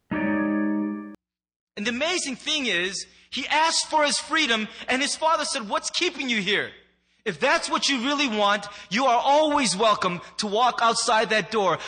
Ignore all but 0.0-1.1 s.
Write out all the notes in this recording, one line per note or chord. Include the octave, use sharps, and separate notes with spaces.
G#3 D#4 G4 C#5 D5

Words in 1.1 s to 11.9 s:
And the amazing thing is, he asked for his freedom and his father said, what's keeping you here? If that's what you really want, you are always welcome to walk outside that door.